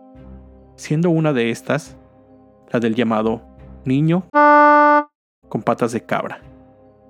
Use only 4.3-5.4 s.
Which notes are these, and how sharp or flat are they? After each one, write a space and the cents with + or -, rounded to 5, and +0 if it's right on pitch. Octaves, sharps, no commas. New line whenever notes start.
D4 +10